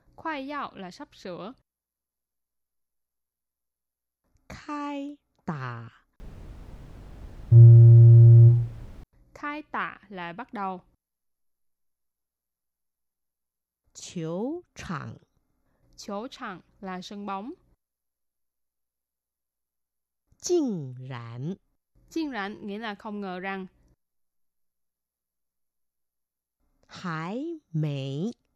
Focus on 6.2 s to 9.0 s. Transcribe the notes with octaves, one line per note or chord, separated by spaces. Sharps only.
A#2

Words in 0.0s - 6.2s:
khoai yao là sắp sửa, khai tả.